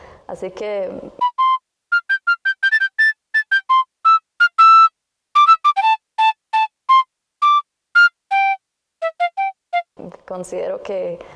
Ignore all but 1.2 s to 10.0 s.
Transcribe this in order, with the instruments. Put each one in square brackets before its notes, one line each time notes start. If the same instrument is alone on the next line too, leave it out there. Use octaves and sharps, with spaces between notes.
[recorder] B5
C6
F6
G6
F6
G6
G6
A6
G6
A6
A6
G6
C6
E6
F6
E6
D6
E6
D6
G5
A5
A5
A5
C6
D6
F6
G5
E5
F5
G5
F5